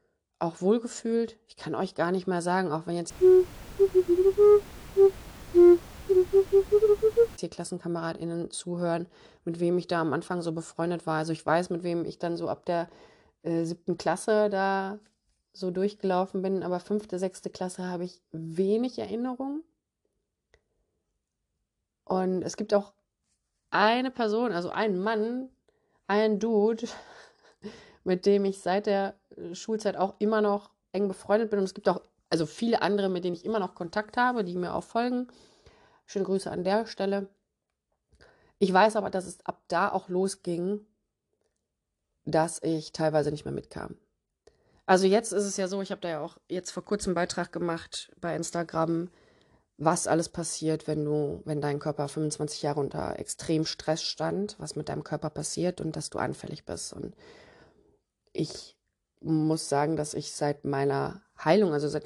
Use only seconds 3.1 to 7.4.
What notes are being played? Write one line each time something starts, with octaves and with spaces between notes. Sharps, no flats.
F#4
G4
F#4
F4
F#4
G4
G#4
G4
F4
G4
F#4
G4
G4
G#4
A4
G#4
A4
A#4